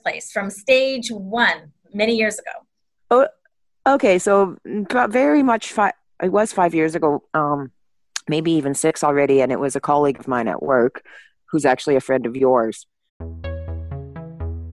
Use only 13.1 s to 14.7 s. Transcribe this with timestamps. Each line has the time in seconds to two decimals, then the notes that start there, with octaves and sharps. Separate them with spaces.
13.20 E2
13.44 E2 C#5
13.68 E2
13.91 C#3
14.16 E3
14.40 E2